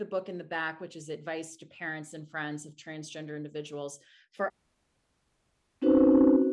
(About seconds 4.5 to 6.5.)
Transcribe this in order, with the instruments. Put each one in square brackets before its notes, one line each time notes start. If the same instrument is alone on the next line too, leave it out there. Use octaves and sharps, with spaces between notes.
[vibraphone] C4 C#4 D#4 F#4 B4 C5